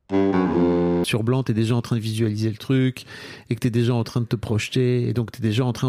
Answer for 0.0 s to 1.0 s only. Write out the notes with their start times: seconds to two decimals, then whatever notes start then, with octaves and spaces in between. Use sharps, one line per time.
0.12 G2
0.33 F#2
0.46 E2
0.54 F2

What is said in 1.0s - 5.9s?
sur blanc, t'es déjà en train de visualiser le truc et que t'es déjà en train de te projeter et donc t'es déjà en train